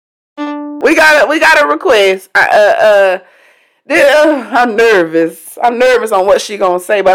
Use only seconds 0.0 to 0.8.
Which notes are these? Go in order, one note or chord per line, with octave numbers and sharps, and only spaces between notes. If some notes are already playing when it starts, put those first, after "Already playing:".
D4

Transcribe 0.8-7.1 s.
we got a, we got a request. I, uh, uh, I'm nervous. I'm nervous on what she gonna say, but